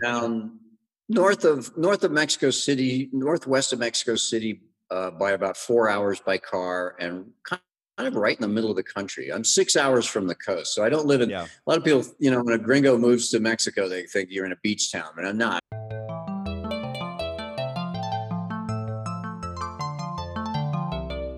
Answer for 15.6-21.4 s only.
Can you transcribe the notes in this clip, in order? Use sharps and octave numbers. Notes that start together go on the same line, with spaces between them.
A2
A2
E3
G3
E2 E5
A3
D5
C3
D5
F3
E2 E5
A3 D5
C3 E5
F3 F5
A2 G5
A5
A2 G5
F3
A3
A2 E6
A2
F3 E6
A3
F2 E6
C6
A3 D6
D3 C6
F3 C6
F2 A5
A3
A5
D3 G5
F3
C2 E5
C2 D5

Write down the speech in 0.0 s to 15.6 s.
town north of north of Mexico City, northwest of Mexico City, uh, by about four hours by car, and kind of right in the middle of the country. I'm six hours from the coast, so I don't live in. Yeah, A lot of people, you know, when a gringo moves to Mexico, they think you're in a beach town, but I'm not.